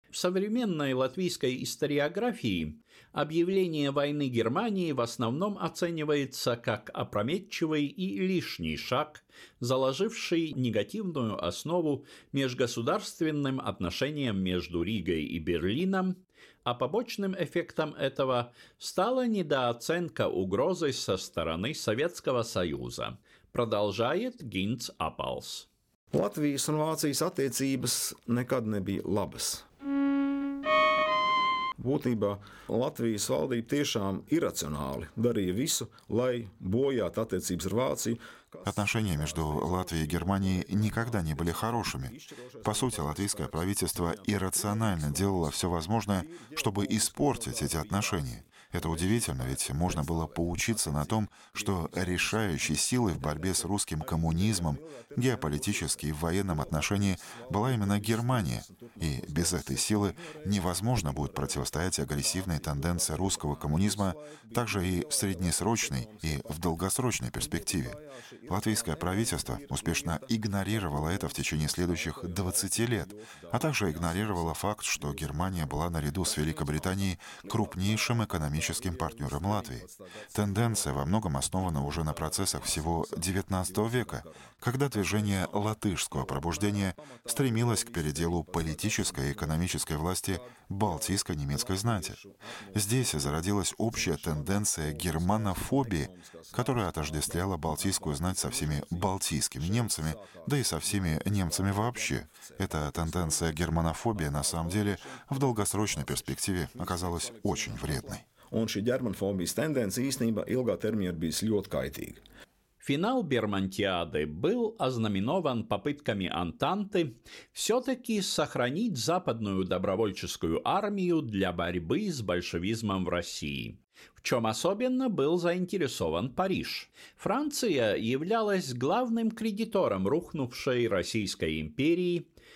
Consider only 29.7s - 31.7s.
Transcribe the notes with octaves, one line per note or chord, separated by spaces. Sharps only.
C#4
D#5 C#6
C6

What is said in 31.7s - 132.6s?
Būtībā Latvijas valdība tiešām iracionāli darīja visu, lai bojātu attiecības ar Vāciju, Отношения между Латвией и Германией никогда не были хорошими. По сути, латвийское правительство иррационально делало все возможное, чтобы испортить эти отношения. Это удивительно, ведь можно было поучиться на том, что решающей силой в борьбе с русским коммунизмом, геополитически и в военном отношении, была именно Германия. И без этой силы невозможно будет противостоять агрессивной тенденции русского коммунизма также и в среднесрочной и в долгосрочной перспективе. Латвийское правительство успешно игнорировало это в течение следующих 20 лет, а также игнорировало факт, что Германия была наряду с Великобританией крупнейшим экономическим партнером Латвии. Тенденция во многом основана уже на процессах всего XIX века, когда движение латышского пробуждения стремилось к переделу политической и экономической власти балтийской немецкой знати. Здесь зародилась общая тенденция германофобии, которая отождествляла балтийскую знать со всеми балтийскими немцами, да и со всеми немцами вообще. Эта тенденция германофобии на самом деле в долгосрочной перспективе оказалась очень вредной. Un šī ģermanfobijas tendence īstenībā ilgā termiņā ir ļoti kaitīga. Финал Бермонтиады был ознаменован попытками Антанты все-таки сохранить западную добровольческую армию для борьбы с большевизмом в России, в чем особенно был заинтересован Париж. Франция являлась главным кредитором рухнувшей Российской империи